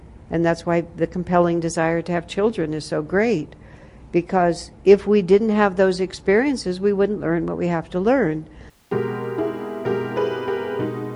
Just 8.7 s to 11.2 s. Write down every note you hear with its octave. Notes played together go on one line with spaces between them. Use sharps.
B2 G#3 G4 A#4
E4 G#4
B2 G#3 G4 A#4
G#4 B4
G4 A#4
B2 G#3 D#4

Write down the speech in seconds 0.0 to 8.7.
And that's why the compelling desire to have children is so great. Because if we didn't have those experiences, we wouldn't learn what we have to learn.